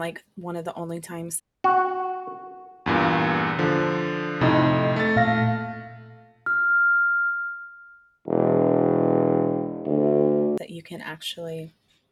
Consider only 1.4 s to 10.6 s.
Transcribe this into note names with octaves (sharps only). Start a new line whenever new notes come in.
F#4
E2 G2 A#2
D3 F3
F2 A2 C3 D#4
A3 A6
A#2 F5 A#6
F6
E1
D2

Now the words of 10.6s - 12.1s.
that you can actually